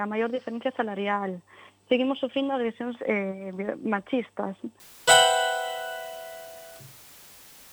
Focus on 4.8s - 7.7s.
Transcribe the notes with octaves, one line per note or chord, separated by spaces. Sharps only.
B4 C5 E5 F#5 G5 B5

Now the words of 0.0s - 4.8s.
maior diferencia salarial seguimos sofrindo agresións eh, machistas.